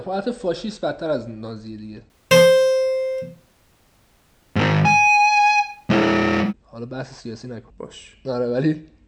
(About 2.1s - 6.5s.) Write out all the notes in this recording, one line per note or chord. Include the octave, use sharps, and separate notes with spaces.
C5
G#2 D#3
G#5
G#3 E4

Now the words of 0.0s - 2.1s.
خب حتی فاشیست بدتر از نازیه دیگه.